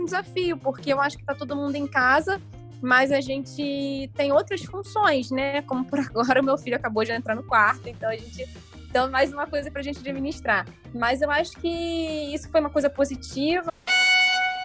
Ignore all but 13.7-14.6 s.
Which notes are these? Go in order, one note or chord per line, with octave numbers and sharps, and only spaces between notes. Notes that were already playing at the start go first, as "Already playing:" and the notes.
F#5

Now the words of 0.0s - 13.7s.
desafio, porque eu acho que está todo mundo em casa, mas a gente tem outras funções, né? Como por agora o meu filho acabou de entrar no quarto, então a gente então, mais uma coisa para a gente administrar. Mas eu acho que isso foi uma coisa positiva.